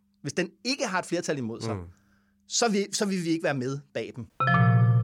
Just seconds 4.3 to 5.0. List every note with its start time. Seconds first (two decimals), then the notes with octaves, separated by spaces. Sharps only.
4.40 C3
4.47 F3
4.54 A#2